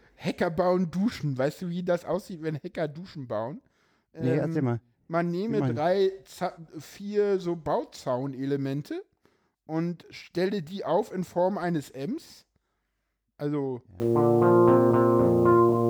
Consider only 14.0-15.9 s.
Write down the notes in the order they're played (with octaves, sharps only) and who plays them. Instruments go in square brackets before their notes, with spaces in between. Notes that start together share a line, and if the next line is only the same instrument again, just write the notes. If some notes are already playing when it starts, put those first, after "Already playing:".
Already playing: [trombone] A#2
[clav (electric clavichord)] D3
F3
C3
C3
F2
F4
F4